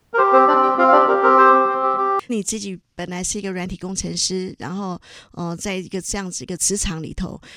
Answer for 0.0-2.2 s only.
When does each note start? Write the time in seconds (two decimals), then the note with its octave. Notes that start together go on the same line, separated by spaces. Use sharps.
0.14 A#4
0.18 G4 C5
0.33 C4 C5
0.48 C4 D4 D5
0.63 G4 G5
0.78 C4 F4 F5
0.88 F5
0.92 D4 G4 D5
1.08 G4 A#4
1.23 C4 A#4
1.37 G4 C5
1.53 C4
1.68 C4
1.83 G4
1.97 G4